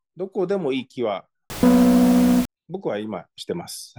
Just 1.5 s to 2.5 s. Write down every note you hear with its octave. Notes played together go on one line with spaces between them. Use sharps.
F#3 A#3 B3